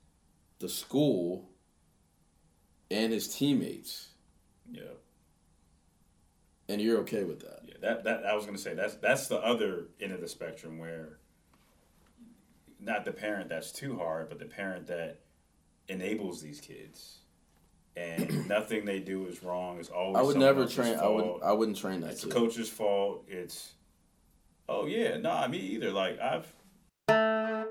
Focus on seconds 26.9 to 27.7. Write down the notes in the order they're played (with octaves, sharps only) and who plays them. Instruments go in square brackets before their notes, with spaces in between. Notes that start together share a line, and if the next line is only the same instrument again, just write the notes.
[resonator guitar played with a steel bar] A3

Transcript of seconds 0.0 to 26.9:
the school, and his teammates. Yeah. And you're okay with that. Yeah, that that I was gonna say that's that's the other end of the spectrum where not the parent that's too hard, but the parent that enables these kids. And nothing they do is wrong. It's always I would never train. I would. I wouldn't train that It's kid. the coach's fault. It's oh yeah, nah, me either. Like I've